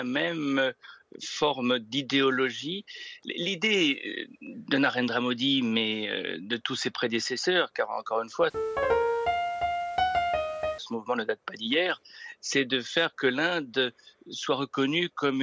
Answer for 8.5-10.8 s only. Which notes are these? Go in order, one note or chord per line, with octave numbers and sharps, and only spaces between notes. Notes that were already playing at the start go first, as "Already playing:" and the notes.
A4
C#5
C5
A#4
F5
F5
F#5
F5
D#5
D#5